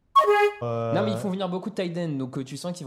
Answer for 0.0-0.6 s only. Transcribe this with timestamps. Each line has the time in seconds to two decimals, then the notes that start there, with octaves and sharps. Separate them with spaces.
0.15 C#6
0.21 D#5
0.26 G#4